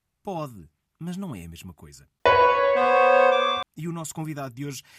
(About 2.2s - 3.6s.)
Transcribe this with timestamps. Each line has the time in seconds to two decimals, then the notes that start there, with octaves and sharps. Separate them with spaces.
2.25 B4 C#5
2.76 B3 C5
3.31 D6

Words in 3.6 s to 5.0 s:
E o nosso convidado de hoje